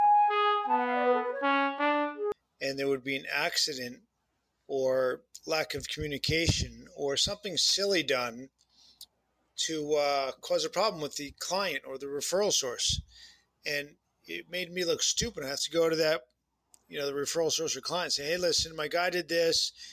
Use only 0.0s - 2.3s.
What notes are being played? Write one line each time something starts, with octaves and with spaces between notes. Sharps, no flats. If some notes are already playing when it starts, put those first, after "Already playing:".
Already playing: G#5
G#4
G#5
B3 A5
F#5
F5
D5
B4
A4
B4
C#5
C#4
D4
G#4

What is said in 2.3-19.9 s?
and there would be an accident or lack of communication or something silly done to uh, cause a problem with the client or the referral source. And it made me look stupid. I have to go to that, you know, the referral source or client say, hey, listen, my guy did this.